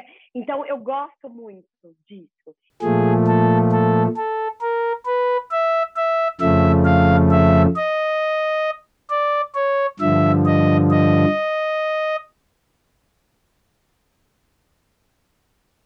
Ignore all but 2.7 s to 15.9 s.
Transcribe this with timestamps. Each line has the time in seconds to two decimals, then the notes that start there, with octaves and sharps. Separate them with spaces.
2.81 A#2 F3 A3 G#4
3.27 A4
3.72 A4
4.16 A4
4.61 A#4
5.06 B4
5.51 E5
5.96 E5
6.40 F2 C#3 F3 A3 E5
6.85 F5
7.31 E5
7.76 D#5
9.10 D5
9.55 C#5
10.00 G2 D3 F3 E5
10.45 D#5
10.90 D#5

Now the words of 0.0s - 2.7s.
então, eu gosto muito disso.